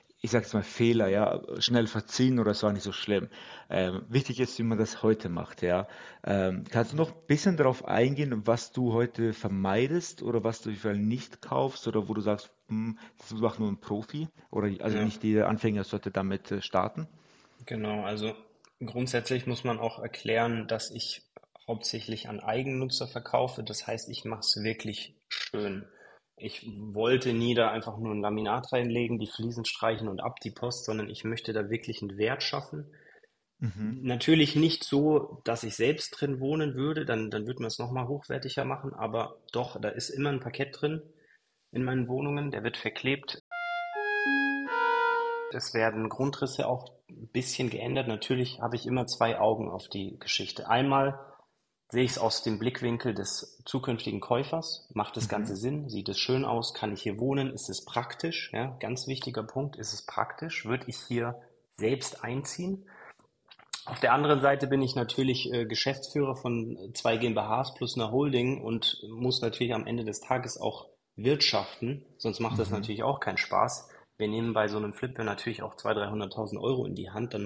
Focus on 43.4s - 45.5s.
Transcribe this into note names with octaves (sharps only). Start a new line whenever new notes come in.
F5
G#4 G#5
C#4
A#4 B4 F6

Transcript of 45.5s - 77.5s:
Es werden Grundrisse auch ein bisschen geändert. Natürlich habe ich immer zwei Augen auf die Geschichte. Einmal sehe ich es aus dem Blickwinkel des zukünftigen Käufers. Macht das Ganze mhm. Sinn? Sieht es schön aus? Kann ich hier wohnen? Ist es praktisch? Ja, ganz wichtiger Punkt. Ist es praktisch? Würde ich hier selbst einziehen? Auf der anderen Seite bin ich natürlich äh, Geschäftsführer von zwei GmbHs plus einer Holding und muss natürlich am Ende des Tages auch wirtschaften, sonst macht das mhm. natürlich auch keinen Spaß. Wir nehmen bei so einem Flipper natürlich auch 200.000, 300.000 Euro in die Hand, dann